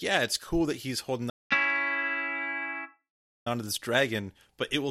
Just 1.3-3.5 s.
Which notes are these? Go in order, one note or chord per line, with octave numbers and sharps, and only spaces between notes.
C#4 E4